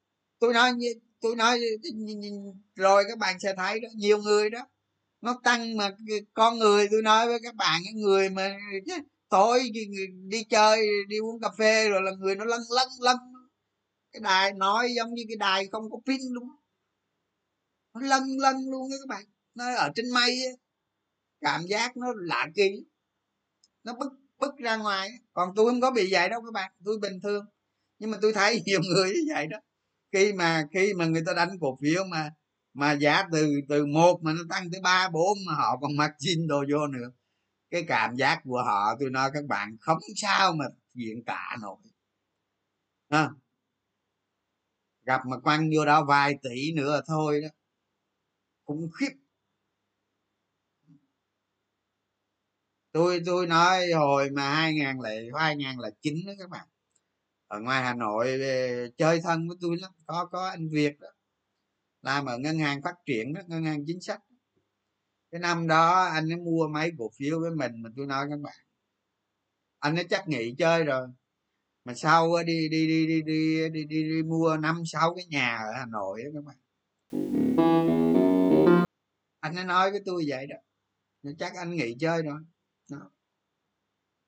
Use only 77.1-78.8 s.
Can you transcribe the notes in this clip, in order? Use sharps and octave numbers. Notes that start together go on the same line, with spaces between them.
G1
D1
E3
E2
F#2
D#2
F3